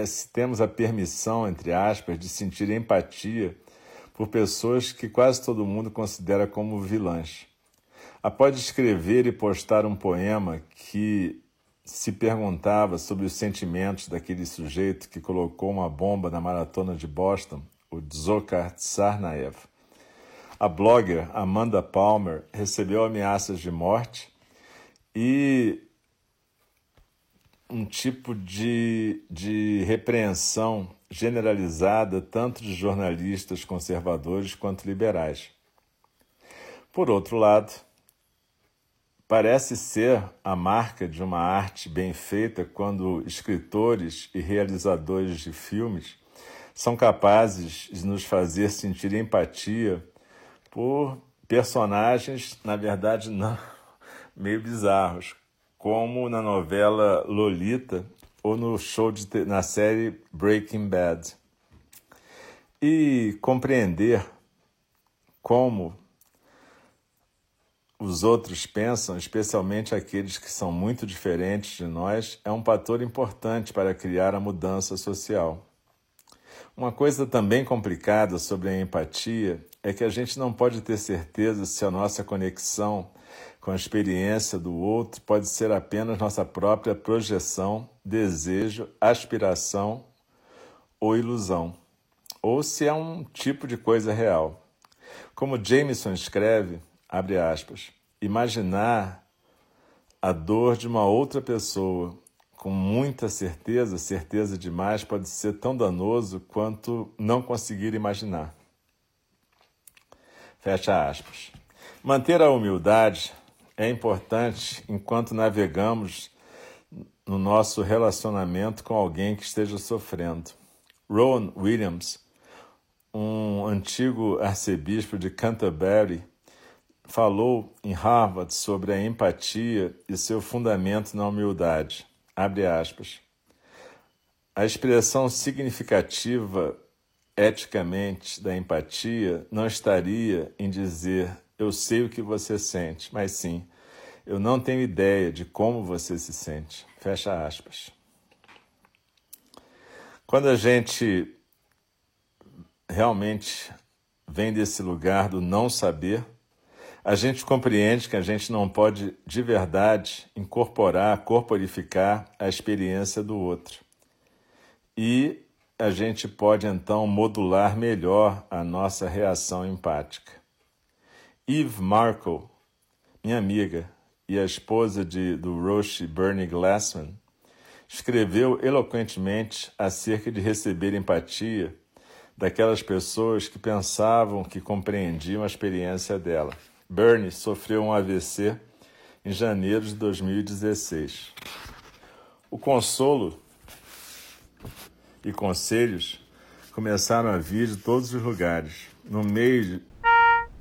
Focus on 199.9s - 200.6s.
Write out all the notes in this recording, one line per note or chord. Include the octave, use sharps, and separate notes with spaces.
A#4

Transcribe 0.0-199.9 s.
se temos a permissão, entre aspas, de sentir empatia por pessoas que quase todo mundo considera como vilãs. Após escrever e postar um poema que se perguntava sobre os sentimentos daquele sujeito que colocou uma bomba na maratona de Boston, o Dzhokhar Tsarnaev, a blogger Amanda Palmer recebeu ameaças de morte e um tipo de, de repreensão generalizada tanto de jornalistas conservadores quanto liberais. Por outro lado, parece ser a marca de uma arte bem feita quando escritores e realizadores de filmes são capazes de nos fazer sentir empatia por personagens, na verdade, não, meio bizarros, como na novela Lolita ou no show de, na série Breaking Bad. E compreender como os outros pensam, especialmente aqueles que são muito diferentes de nós, é um fator importante para criar a mudança social. Uma coisa também complicada sobre a empatia é que a gente não pode ter certeza se a nossa conexão com a experiência do outro pode ser apenas nossa própria projeção, desejo, aspiração ou ilusão, ou se é um tipo de coisa real. Como Jameson escreve, abre aspas, imaginar a dor de uma outra pessoa com muita certeza, certeza demais, pode ser tão danoso quanto não conseguir imaginar. Fecha aspas. Manter a humildade é importante enquanto navegamos no nosso relacionamento com alguém que esteja sofrendo. Rowan Williams, um antigo arcebispo de Canterbury, falou em Harvard sobre a empatia e seu fundamento na humildade. Abre aspas. A expressão significativa eticamente da empatia não estaria em dizer eu sei o que você sente, mas sim, eu não tenho ideia de como você se sente. Fecha aspas. Quando a gente realmente vem desse lugar do não saber, a gente compreende que a gente não pode de verdade incorporar, corporificar a experiência do outro. E a gente pode então modular melhor a nossa reação empática. Eve Markle, minha amiga e a esposa de, do Roche Bernie Glassman, escreveu eloquentemente acerca de receber empatia daquelas pessoas que pensavam que compreendiam a experiência dela. Bernie sofreu um AVC em janeiro de 2016. O consolo e conselhos começaram a vir de todos os lugares. No meio